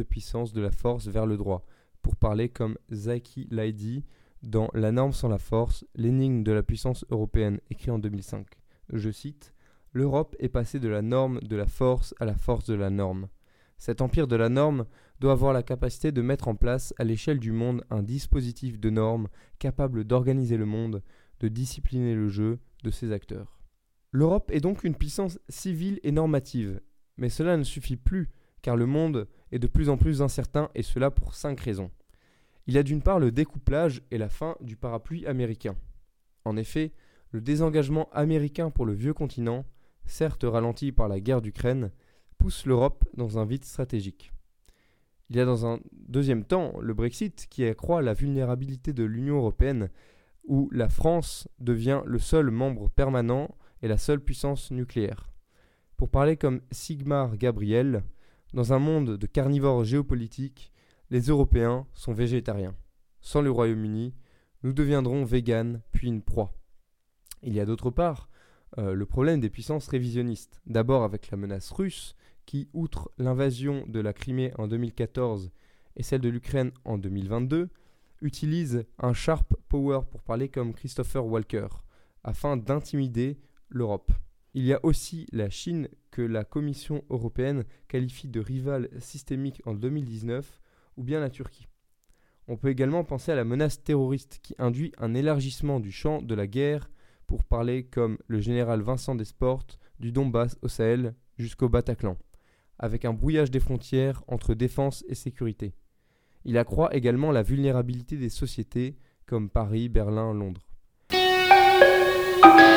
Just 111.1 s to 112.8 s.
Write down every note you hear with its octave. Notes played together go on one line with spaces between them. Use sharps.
F#4
G5
C#5
E4 G5 D#6
G4 C#5 E5 G#6